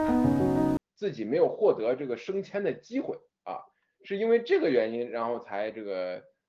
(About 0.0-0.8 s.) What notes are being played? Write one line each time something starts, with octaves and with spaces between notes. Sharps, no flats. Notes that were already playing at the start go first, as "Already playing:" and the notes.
Already playing: D#4
B3
C#3
F#3
D#4